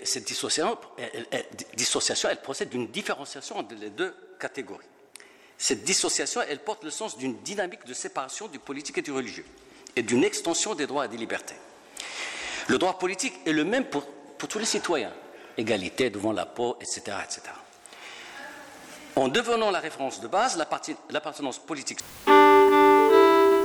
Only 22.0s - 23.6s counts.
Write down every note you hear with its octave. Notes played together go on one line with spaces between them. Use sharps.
D4 G4
D4
A4
E4 G4